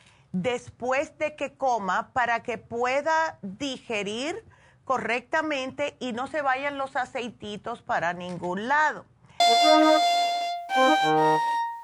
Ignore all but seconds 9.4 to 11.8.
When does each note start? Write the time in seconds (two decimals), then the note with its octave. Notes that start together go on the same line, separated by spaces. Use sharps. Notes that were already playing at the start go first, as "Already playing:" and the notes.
Already playing: F5
9.48 A#3
9.64 D#4
9.79 F5
10.72 G5
10.77 C4
10.88 D#4
11.03 D#3
11.19 A#5